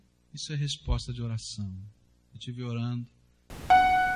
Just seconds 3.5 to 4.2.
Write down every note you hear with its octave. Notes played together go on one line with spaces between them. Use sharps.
F#5